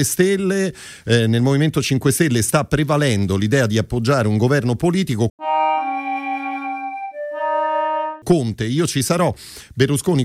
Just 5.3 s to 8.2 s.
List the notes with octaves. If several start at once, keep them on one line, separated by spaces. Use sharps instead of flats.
D#4 G5
C#4
D5
D#4